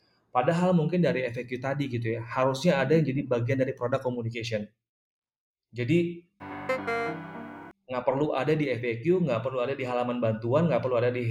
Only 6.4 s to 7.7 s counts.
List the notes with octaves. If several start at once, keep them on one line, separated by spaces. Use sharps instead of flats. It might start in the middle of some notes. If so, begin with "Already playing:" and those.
Already playing: G1 G2
G1
C4
G2
A#3
E3
A#3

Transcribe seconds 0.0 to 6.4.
Padahal mungkin dari FAQ tadi gitu ya, harusnya ada yang jadi bagian dari product communication. Jadi